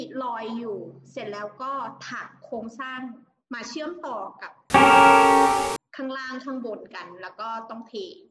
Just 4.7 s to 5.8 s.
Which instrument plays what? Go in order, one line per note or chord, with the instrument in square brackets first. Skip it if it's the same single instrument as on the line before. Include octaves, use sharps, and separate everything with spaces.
[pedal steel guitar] C#4 G4 A4 A#4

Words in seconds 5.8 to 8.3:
ข้างล่างข้างบนกัน แล้วก็ต้องเท